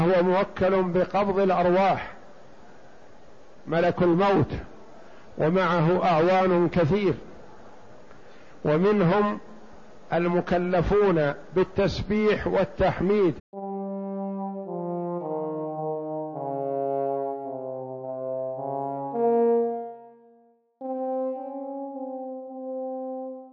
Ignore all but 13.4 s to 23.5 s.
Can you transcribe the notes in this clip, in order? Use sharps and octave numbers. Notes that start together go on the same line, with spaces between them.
G3
F3
D#3
D#3
C#3
C3
C3
C#3
A#3
C4
C#4
C4
C4